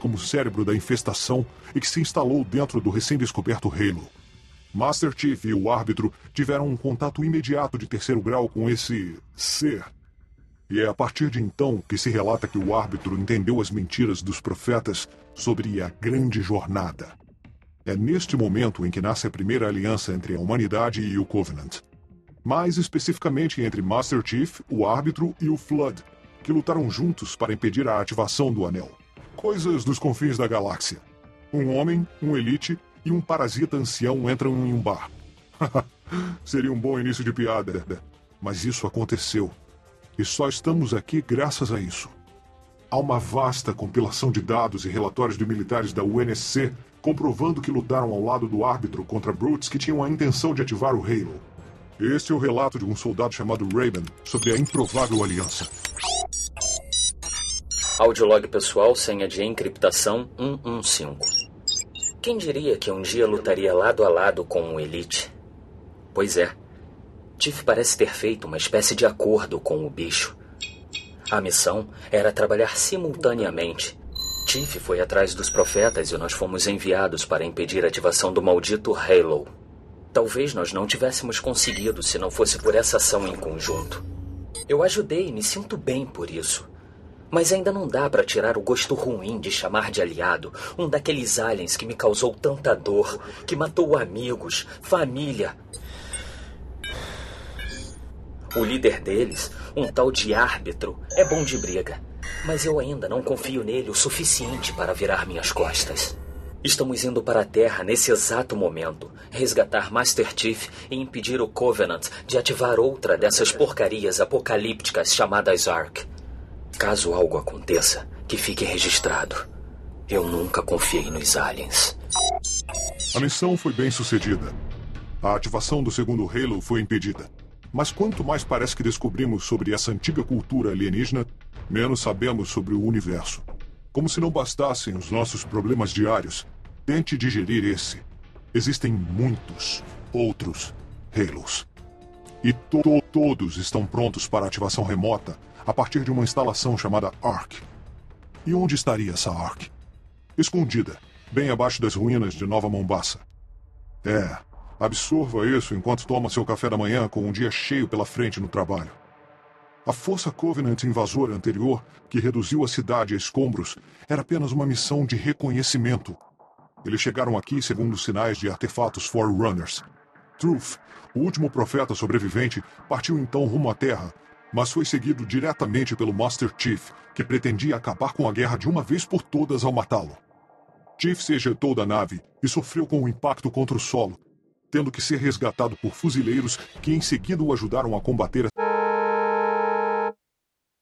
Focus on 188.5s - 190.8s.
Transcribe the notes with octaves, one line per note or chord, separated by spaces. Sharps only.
G#3 A4 A#4 G#5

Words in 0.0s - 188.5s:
como cérebro da infestação e que se instalou dentro do recém-descoberto Halo. Master Chief e o árbitro tiveram um contato imediato de terceiro grau com esse ser. E é a partir de então que se relata que o árbitro entendeu as mentiras dos profetas sobre a grande jornada. É neste momento em que nasce a primeira aliança entre a humanidade e o Covenant mais especificamente entre Master Chief, o árbitro e o Flood, que lutaram juntos para impedir a ativação do anel. Coisas dos confins da galáxia. Um homem, um elite e um parasita ancião entram em um bar. Seria um bom início de piada, mas isso aconteceu. E só estamos aqui graças a isso. Há uma vasta compilação de dados e relatórios de militares da UNSC comprovando que lutaram ao lado do árbitro contra brutes que tinham a intenção de ativar o Halo. Este é o relato de um soldado chamado Raven sobre a improvável aliança. Audiolog pessoal, senha de encriptação 115. Quem diria que um dia lutaria lado a lado com o Elite? Pois é. Tiff parece ter feito uma espécie de acordo com o bicho. A missão era trabalhar simultaneamente. Tiff foi atrás dos profetas e nós fomos enviados para impedir a ativação do maldito Halo. Talvez nós não tivéssemos conseguido se não fosse por essa ação em conjunto. Eu ajudei e me sinto bem por isso. Mas ainda não dá para tirar o gosto ruim de chamar de aliado um daqueles aliens que me causou tanta dor, que matou amigos, família. O líder deles, um tal de árbitro, é bom de briga, mas eu ainda não confio nele o suficiente para virar minhas costas. Estamos indo para a Terra nesse exato momento, resgatar Master Chief e impedir o Covenant de ativar outra dessas porcarias apocalípticas chamadas Ark. Caso algo aconteça, que fique registrado. Eu nunca confiei nos aliens. A missão foi bem sucedida. A ativação do segundo Halo foi impedida. Mas quanto mais parece que descobrimos sobre essa antiga cultura alienígena, menos sabemos sobre o universo. Como se não bastassem os nossos problemas diários, Tente digerir esse. Existem muitos outros Halos. E to todos estão prontos para ativação remota a partir de uma instalação chamada ARC. E onde estaria essa ARC? Escondida, bem abaixo das ruínas de Nova Mombasa. É, absorva isso enquanto toma seu café da manhã com um dia cheio pela frente no trabalho. A força Covenant invasora anterior, que reduziu a cidade a escombros, era apenas uma missão de reconhecimento eles chegaram aqui segundo sinais de artefatos Forerunners. Truth, o último profeta sobrevivente, partiu então rumo à Terra, mas foi seguido diretamente pelo Master Chief, que pretendia acabar com a guerra de uma vez por todas ao matá-lo. Chief se ejetou da nave e sofreu com o um impacto contra o solo, tendo que ser resgatado por fuzileiros que em seguida o ajudaram a combater a